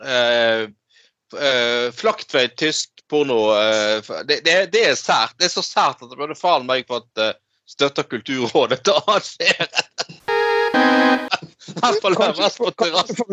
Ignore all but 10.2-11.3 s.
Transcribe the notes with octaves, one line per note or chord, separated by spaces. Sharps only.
G#4 A#4
B3 C4 D#4 G5 G#5